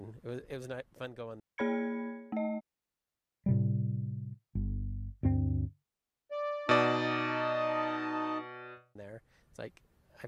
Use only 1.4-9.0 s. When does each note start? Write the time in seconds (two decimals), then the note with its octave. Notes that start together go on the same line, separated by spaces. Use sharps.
1.58 A#3 G#4 C#5 B5 G#6 C#7
2.32 A3 D#5
3.46 A2 C3 G3
4.55 G1
5.23 D2 G2 C4
6.31 D5
6.69 B2 D#4 D5 D#5 A5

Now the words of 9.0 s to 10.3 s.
there. It's like I